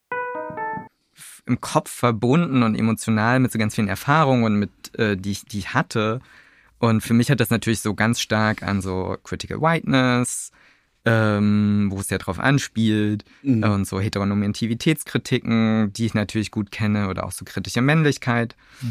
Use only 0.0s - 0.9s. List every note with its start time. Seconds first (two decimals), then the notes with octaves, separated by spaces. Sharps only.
0.12 B4
0.35 D#4
0.57 A4